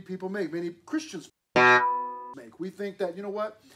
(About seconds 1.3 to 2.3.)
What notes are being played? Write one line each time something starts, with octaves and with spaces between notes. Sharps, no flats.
B2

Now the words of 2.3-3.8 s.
make. We think that, you know what,